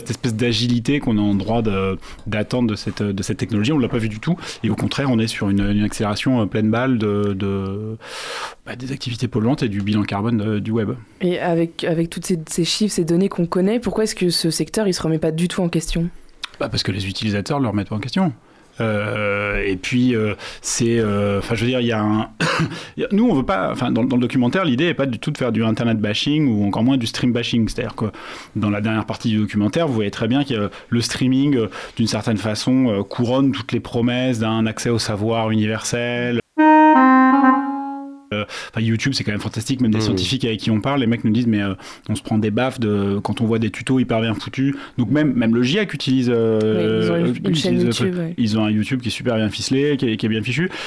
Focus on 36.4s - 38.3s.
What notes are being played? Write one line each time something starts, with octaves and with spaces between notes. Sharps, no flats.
D#4
C4
C#4
C4
C#4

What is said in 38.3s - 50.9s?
Euh, Enfin, YouTube, c'est quand même fantastique. Même des Mmh. scientifiques avec qui on parle, les mecs nous disent, mais euh, on se prend des baffes de quand on voit des tutos hyper bien foutus. Donc même même le GIEC utilise. euh, Oui, ils ont une- une chaîne utilise- YouTube, ouais. Ils ont un YouTube qui est super bien ficelé, qui est, qui est bien fichu.